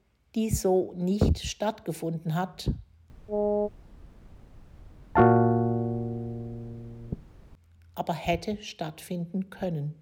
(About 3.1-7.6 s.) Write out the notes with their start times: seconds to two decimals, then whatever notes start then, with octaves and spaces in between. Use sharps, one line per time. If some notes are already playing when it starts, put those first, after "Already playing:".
3.31 G#3
5.15 A#2 F#4 F5 A5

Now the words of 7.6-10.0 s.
aber hätte stattfinden können.